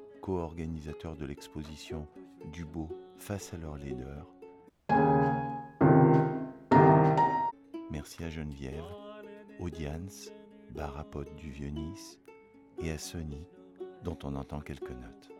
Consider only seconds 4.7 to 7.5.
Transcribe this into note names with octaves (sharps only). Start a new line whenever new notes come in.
D#2 C#3 G#5
C#2 C3 D#3
C2 C3 D#3 A#5
A#5